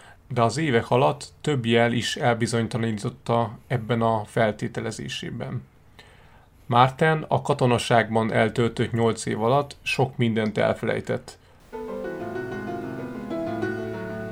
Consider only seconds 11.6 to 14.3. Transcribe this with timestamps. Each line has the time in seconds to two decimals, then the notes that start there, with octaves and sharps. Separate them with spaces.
11.72 B3 A4
11.88 G3 C5
12.04 E3 F#4
12.20 A2 F4
12.35 C3 F#4
12.51 G#3 F#4
12.67 D#3 F4
12.82 C3
12.98 B3
13.15 G#3
13.30 E3 E4
13.46 A2 F4
13.62 A2 F#4
13.78 A3
13.93 F#3
14.09 A2